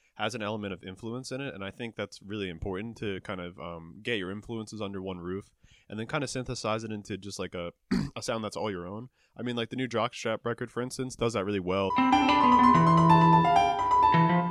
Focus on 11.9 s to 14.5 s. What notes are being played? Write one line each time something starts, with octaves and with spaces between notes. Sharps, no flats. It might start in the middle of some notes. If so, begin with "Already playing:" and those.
Already playing: B5
C4
D4 G5
C4
D4 B5
B3 C6
B5
B3 C6
E3 B5
C6
B5
A5
B5
A5
F5
G5
B5
B5
A5
E3
F3